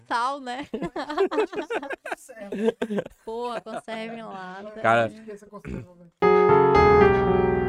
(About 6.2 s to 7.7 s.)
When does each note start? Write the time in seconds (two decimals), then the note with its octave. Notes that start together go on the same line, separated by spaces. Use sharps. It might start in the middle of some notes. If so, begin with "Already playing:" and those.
6.22 F#3 G#4
6.49 C#3 A4
6.75 E1 G#4
7.01 B1 G4
7.27 F#3